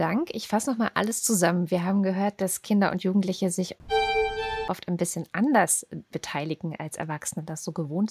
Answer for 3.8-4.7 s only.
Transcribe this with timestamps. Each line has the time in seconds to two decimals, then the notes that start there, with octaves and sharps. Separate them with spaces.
3.90 A4 G5
4.14 A4
4.37 A4 A5